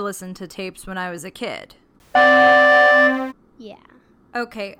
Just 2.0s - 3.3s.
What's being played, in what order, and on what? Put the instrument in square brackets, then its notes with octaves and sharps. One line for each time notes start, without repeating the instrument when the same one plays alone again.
[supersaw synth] C4 [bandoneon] D5 [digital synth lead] F#5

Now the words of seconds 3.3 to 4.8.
Yeah. Okay,